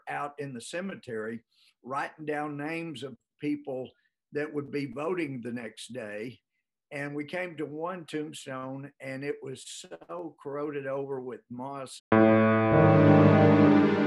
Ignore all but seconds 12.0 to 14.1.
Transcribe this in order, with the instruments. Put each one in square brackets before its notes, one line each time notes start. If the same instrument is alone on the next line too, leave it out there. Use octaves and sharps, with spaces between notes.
[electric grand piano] A2
[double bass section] G#2 D#3 [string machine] G3 G#3 D4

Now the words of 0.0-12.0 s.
out in the cemetery writing down names of people that would be voting the next day. And we came to one tombstone and it was so corroded over with moss